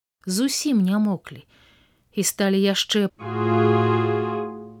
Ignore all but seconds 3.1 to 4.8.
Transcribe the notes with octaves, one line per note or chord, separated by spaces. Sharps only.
A2 F4 F#4 G#4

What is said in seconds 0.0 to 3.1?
зусім не моклі і сталі яшчэ